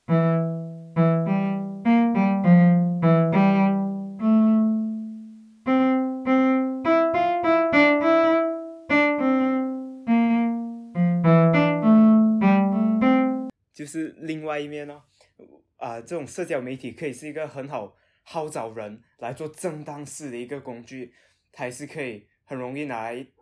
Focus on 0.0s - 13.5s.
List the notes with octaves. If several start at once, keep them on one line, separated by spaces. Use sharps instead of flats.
E3
E3
G3
A#3
G3
F3
E3
G3
A3
C4
C4
E4
F4
E4
D4
E4
D4
C4
A#3
F3
E3
D4
A3
G3
A3
C4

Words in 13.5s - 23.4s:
就是另外一面哦，啊，这种社交媒体可以是一个很好号召人来做正当事的一个工具，它也是可以很容易拿来